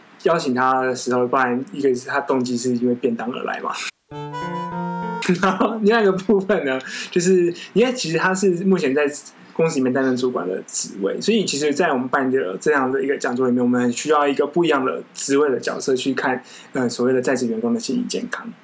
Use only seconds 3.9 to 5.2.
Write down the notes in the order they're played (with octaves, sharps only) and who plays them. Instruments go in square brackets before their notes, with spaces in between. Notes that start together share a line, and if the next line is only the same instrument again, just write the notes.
[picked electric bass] D3 [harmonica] A4
[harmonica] B4
[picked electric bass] F3
[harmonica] B4
[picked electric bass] F3 [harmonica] A#4
[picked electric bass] A3